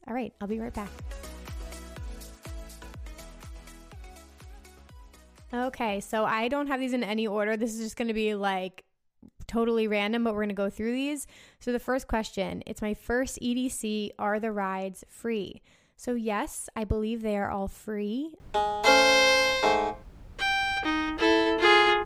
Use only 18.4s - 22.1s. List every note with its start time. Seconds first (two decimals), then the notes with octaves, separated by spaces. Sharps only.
18.54 G#3
18.84 A3 C#4 C5
19.63 G#2 A3
20.39 G5
20.85 D#4
21.18 E4 A4
21.59 F4 G#4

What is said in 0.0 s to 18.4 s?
All right, I'll be right back. Okay, so I don't have these in any order. This is just going to be like totally random, but we're going to go through these. So the first question, it's my first EDC, are the rides free? So yes, I believe they are all free.